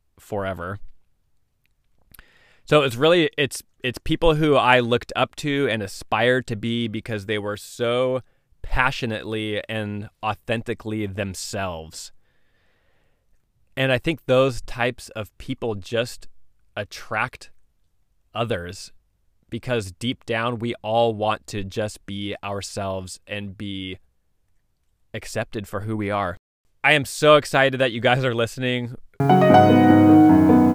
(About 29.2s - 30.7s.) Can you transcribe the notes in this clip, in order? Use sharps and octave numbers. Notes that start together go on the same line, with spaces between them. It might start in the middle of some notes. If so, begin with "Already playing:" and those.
Already playing: C#3
F#3 F#5
D#5
G#2 F#5
B3
G#2
D#3
F#2
B3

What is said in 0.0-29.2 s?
forever. So it's really it's it's people who I looked up to and aspired to be because they were so passionately and authentically themselves. And I think those types of people just attract others because deep down we all want to just be ourselves and be accepted for who we are. I am so excited that you guys are listening